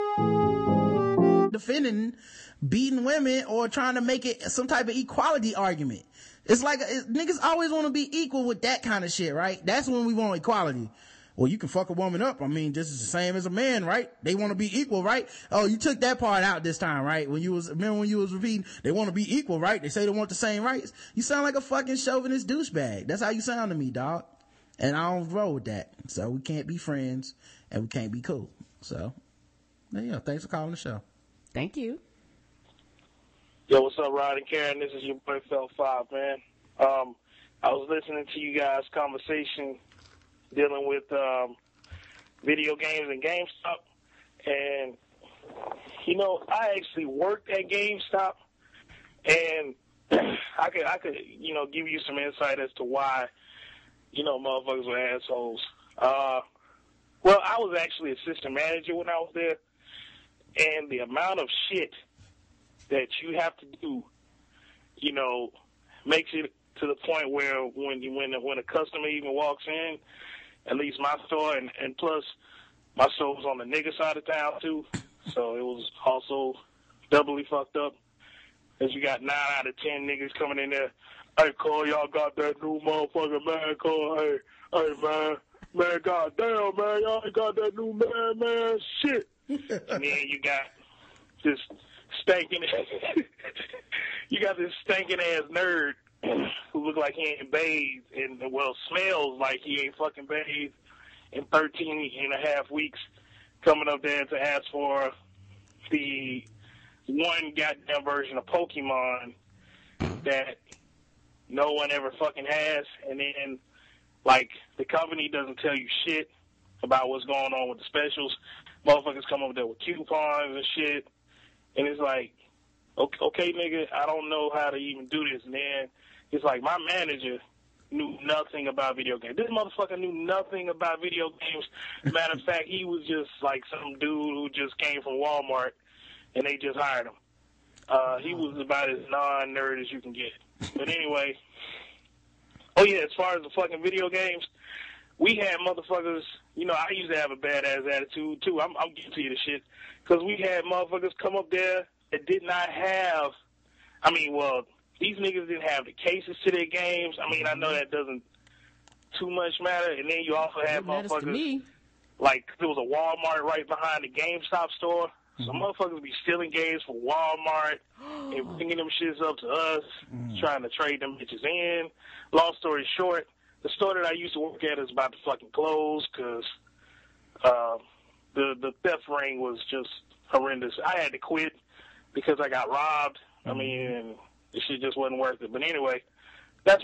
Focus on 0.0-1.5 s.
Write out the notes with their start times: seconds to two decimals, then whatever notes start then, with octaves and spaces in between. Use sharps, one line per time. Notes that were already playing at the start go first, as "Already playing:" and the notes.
Already playing: G#4
0.17 A2 E3
0.42 A1
0.67 G#2 E3 G3 C4
0.92 A#2 G4
1.17 F3 A3 C#4 F4 G4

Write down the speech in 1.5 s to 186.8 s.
defending beating women or trying to make it some type of equality argument. It's like, it, niggas always want to be equal with that kind of shit, right? That's when we want equality. Well, you can fuck a woman up. I mean, just the same as a man, right? They want to be equal, right? Oh, you took that part out this time, right? When you was, remember when you was repeating, they want to be equal, right? They say they want the same rights. You sound like a fucking chauvinist douchebag. That's how you sound to me, dog. And I don't roll with that. So we can't be friends and we can't be cool. So, go. Thanks for calling the show. Thank you. Yo, what's up, Rod and Karen? This is your boy Fell Five, man. Um, I was listening to you guys' conversation dealing with um, video games and GameStop, and you know, I actually worked at GameStop, and I could, I could, you know, give you some insight as to why, you know, motherfuckers were assholes. Uh, well, I was actually assistant manager when I was there, and the amount of shit that you have to do, you know, makes it to the point where when you when when a customer even walks in, at least my store, and and plus my store was on the nigga side of town too, so it was also doubly fucked up. Cause you got nine out of ten niggas coming in there. Hey, Cole, y'all got that new motherfucker, man. Cole, hey, hey, man, man, goddamn, man, y'all ain't got that new man, man, shit. and then you got this stinking, you got this stinking ass nerd who look like he ain't bathed and well smells like he ain't fucking bathed in 13 and a half weeks coming up there to ask for the one goddamn version of Pokemon that no one ever fucking has. And then like the company doesn't tell you shit about what's going on with the specials. Motherfuckers come over there with coupons and shit and it's like okay, okay nigga, I don't know how to even do this and then it's like my manager knew nothing about video games. This motherfucker knew nothing about video games. Matter of fact, he was just like some dude who just came from Walmart and they just hired him. Uh, he was about as non-nerd as you can get. But anyway, oh yeah, as far as the fucking video games, we had motherfuckers, you know, I used to have a badass attitude too. I'm, I'm guilty of the shit. Cause we had motherfuckers come up there that did not have, I mean, well, these niggas didn't have the cases to their games. I mean, I know mm-hmm. that doesn't too much matter. And then you also had to motherfuckers me. like there was a Walmart right behind the GameStop store. So mm-hmm. motherfuckers be stealing games from Walmart and bringing them shits up to us, mm. trying to trade them bitches in. Long story short, the store that I used to work at is about to fucking close because uh, the the theft ring was just horrendous. I had to quit because I got robbed. I mean, and the shit just wasn't worth it. But anyway, that's